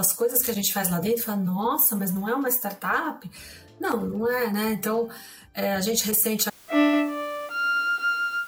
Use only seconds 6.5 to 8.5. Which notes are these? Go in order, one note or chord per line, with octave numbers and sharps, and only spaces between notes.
D4 E5
D5
F6
F6